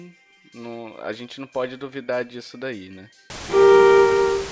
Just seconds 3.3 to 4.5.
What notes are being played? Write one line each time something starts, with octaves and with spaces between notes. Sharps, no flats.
G4 A#4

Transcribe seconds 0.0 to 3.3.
não- a gente não pode duvidar disso daí, né?